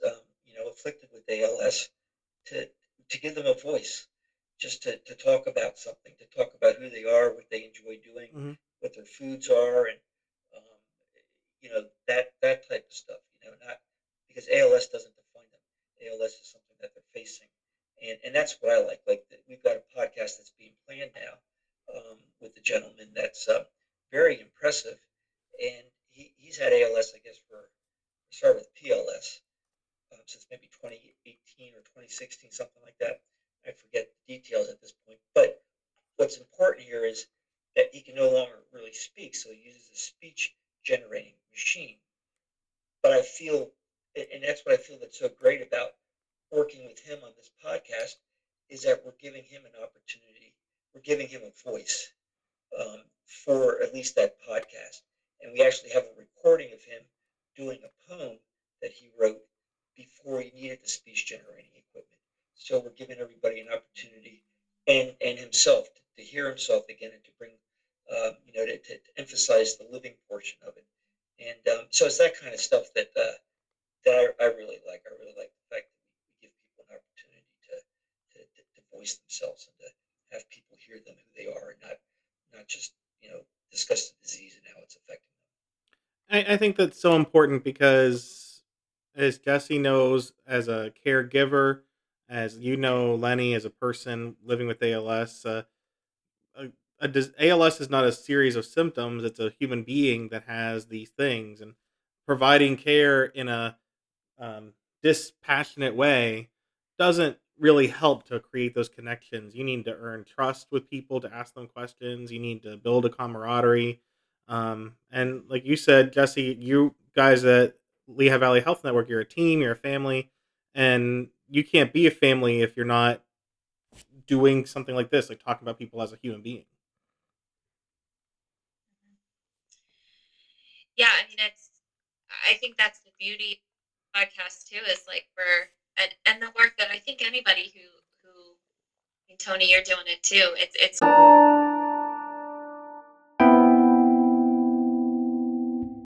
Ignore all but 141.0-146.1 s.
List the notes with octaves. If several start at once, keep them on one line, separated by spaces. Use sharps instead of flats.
D4 A5 A#5
B3 C4 E4 G5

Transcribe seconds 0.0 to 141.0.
um, you know afflicted with ALS to to give them a voice, just to, to talk about something, to talk about who they are, what they enjoy doing, Mhm. what their foods are, and um, you know that that type of stuff. You know, not because ALS doesn't define them. ALS is something that they're facing, and and that's what I like. Like that we've got a podcast that's being planned now um, with the gentleman that's uh, very impressive, and he, he's had ALS, I guess, for start with PLS um, since maybe 2018 or 2016, something like that. I forget the details at this point, but what's important here is that he can no longer really speak, so he uses a speech generating machine. But I feel, and that's what I feel that's so great about working with him on this podcast, is that we're giving him an opportunity, we're giving him a voice um, for at least that podcast. And we actually have a recording of him doing a poem that he wrote before he needed the speech generating equipment. So we're giving everybody an opportunity and and himself to, to hear himself again and to bring um, you know to, to, to emphasize the living portion of it. And um, so it's that kind of stuff that uh, that I, I really like. I really like the fact that we give people an opportunity to to, to, to voice themselves and to have people hear them who they are and not not just you know discuss the disease and how it's affecting them. I, think that's so important because, as Jesse knows, as a caregiver, as you know, Lenny, as a person living with ALS, uh, a, a, ALS is not a series of symptoms; it's a human being that has these things, and providing care in a um, dispassionate way doesn't really help to create those connections. You need to earn trust with people to ask them questions. You need to build a camaraderie. Um, and like you said, Jesse, you guys at Lehigh Valley Health Network, you're a team, you're a family, and you can't be a family if you're not doing something like this, like talking about people as a human being. Yeah, I mean it's I think that's the beauty podcast too, is like we're and, and the work that I think anybody who who Tony, you're doing it too. It's it's